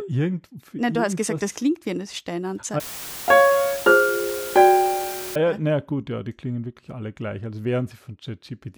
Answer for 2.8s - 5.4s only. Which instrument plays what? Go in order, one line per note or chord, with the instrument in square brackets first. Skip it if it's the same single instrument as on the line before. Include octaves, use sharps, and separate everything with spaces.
[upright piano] C#5 F5
[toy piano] F4 G#4 C5 [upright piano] F6
[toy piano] F#4 D5 [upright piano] G5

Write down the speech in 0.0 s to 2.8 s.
Na, irgend, na du hast gesagt, das klingt wie eine Stellenanzeige.